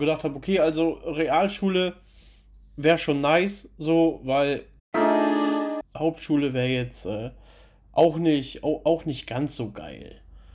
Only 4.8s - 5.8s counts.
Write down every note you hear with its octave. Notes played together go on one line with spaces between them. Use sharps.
A3 D4 D#4 F4 G#4 E5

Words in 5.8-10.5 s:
Hauptschule wäre jetzt äh, auch, nicht, auch, auch nicht ganz so geil.